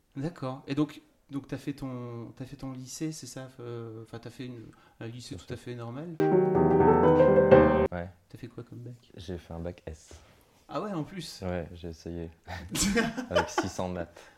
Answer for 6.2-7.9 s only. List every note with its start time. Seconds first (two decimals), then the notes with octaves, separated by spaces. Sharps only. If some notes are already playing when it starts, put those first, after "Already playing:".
Already playing: D#3 G4
6.32 F#3
6.55 E2 G4
6.71 G4
6.80 E2
6.87 A4
7.03 D#3 B4
7.19 C5
7.28 G3
7.36 C5
7.51 D#2 C5